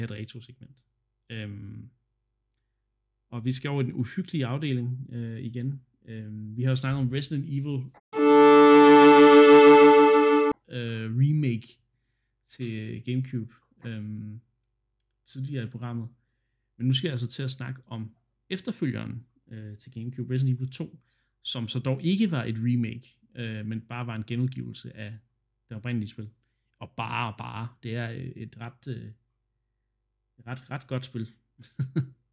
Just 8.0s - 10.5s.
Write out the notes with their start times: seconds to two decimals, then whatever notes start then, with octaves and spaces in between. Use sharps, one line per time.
8.18 D4 A4